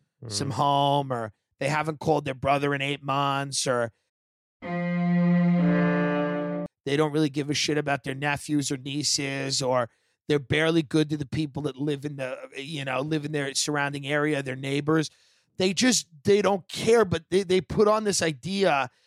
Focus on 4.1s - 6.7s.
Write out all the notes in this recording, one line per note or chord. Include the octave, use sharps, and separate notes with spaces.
F3
D3